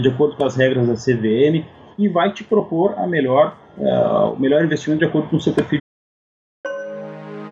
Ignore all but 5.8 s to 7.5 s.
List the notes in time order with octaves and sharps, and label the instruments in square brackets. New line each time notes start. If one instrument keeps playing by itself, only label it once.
[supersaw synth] D#3 G#3 [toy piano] C#5 C6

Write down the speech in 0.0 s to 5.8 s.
de acordo com as regras da CVM e vai te propor a melhor, é, o melhor investimento de acordo com o seu perfil